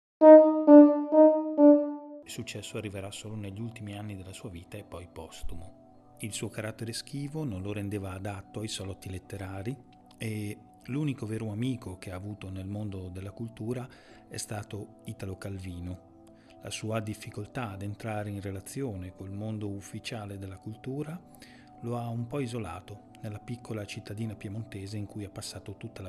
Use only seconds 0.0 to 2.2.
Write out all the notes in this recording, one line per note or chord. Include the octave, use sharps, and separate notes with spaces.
D#4
D4
D#4
D4